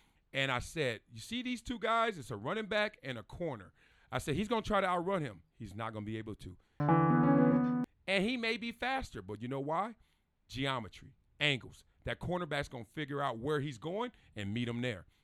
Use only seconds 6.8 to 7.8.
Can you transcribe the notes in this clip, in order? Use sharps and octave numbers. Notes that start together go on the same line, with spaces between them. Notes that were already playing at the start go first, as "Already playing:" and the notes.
Already playing: D3
E3
B3
C#4
B3
B3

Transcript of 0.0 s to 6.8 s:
And I said, you see these two guys? It's a running back and a corner. I said, he's going to try to outrun him. He's not going to be able to.